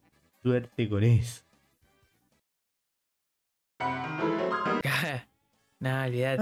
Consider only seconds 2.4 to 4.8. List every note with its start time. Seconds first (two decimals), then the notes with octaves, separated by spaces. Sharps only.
3.80 F#1 C3 F#5 B5
4.04 D#3
4.18 E3 F3 G#3 E4 A4 B4
4.38 F#3 A3 C4
4.51 C6 D#6 F6 G#6
4.65 G3 A#3 B3 D#4